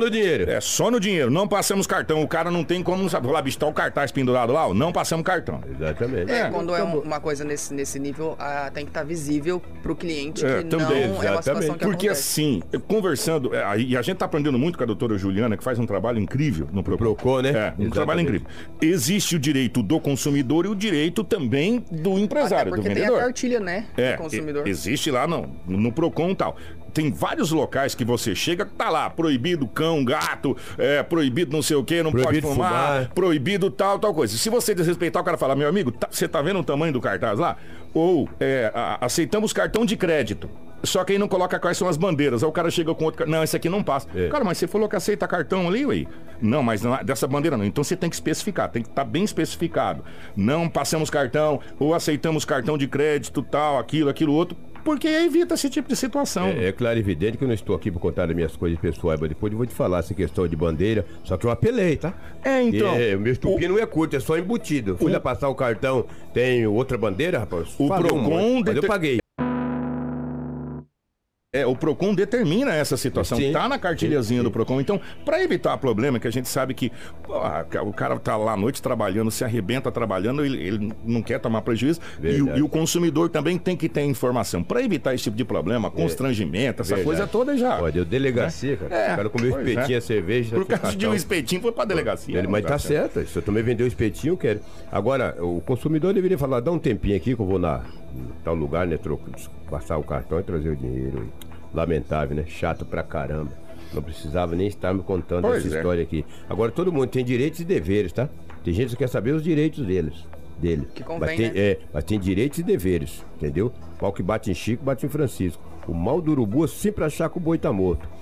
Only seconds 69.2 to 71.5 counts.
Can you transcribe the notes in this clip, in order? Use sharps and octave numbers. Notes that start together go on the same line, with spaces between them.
D2 B3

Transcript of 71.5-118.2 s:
É, o Procon determina essa situação. Sim. Tá na cartilhazinha Sim, do sim. Procon. Então, para evitar problema, que a gente sabe que pô, o cara tá lá à noite trabalhando, se arrebenta trabalhando, ele, ele não quer tomar prejuízo. E, o- e o consumidor também tem que ter informação. Para evitar esse tipo de problema, constrangimento, essa. Coisa toda já. Ó, deu delegacia, cara. É, o cara comeu pois espetinho, é. a cerveja. Por causa de um espetinho, foi pra delegacia. Ele, mas tá certo, se eu também vender o espetinho, eu quero. Agora, o consumidor deveria falar, dá um tempinho aqui que eu vou na tal lugar, né? Troco, passar o cartão e trazer o dinheiro. Lamentável, né? Chato pra caramba. Não precisava nem estar me contando Pois essa é. história aqui. Agora todo mundo tem direitos e deveres, tá? Tem gente que quer saber os direitos deles. Dele. Que convém, mas tem, né? é, mas tem direitos e deveres, entendeu? Pau que bate em Chico, bate em Francisco. O mal do urubu é sempre achar que o boi tá morto.